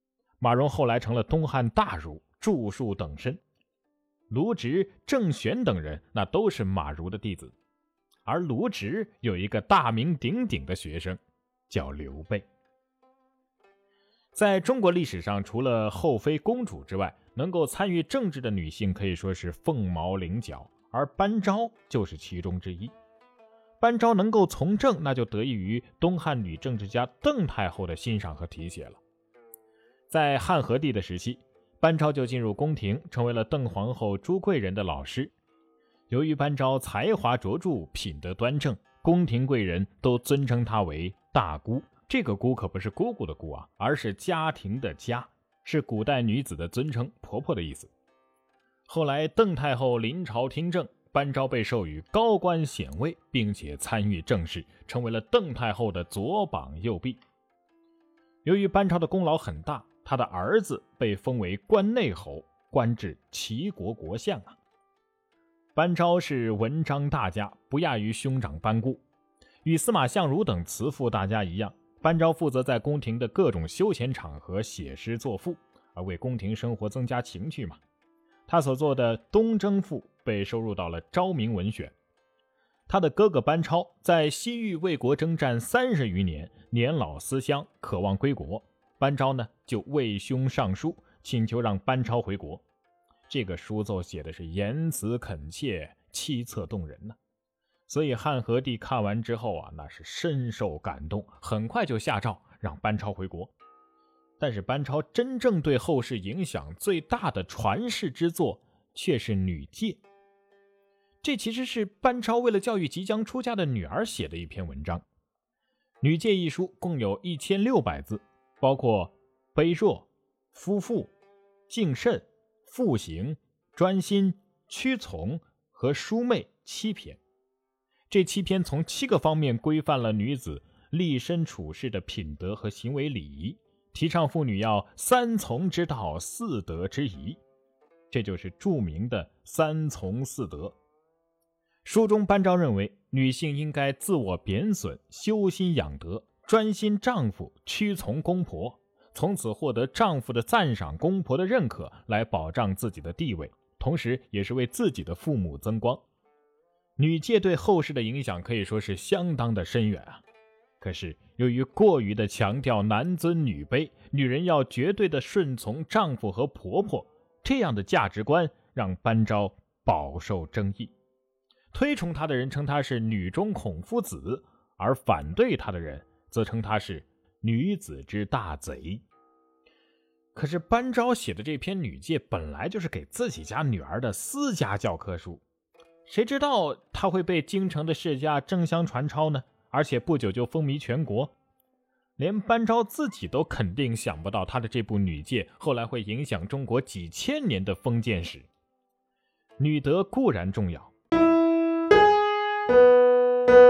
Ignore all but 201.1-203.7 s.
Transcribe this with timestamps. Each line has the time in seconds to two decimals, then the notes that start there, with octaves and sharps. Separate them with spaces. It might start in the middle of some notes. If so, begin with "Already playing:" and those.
201.12 E4
201.91 G#4
202.69 B3
203.48 B3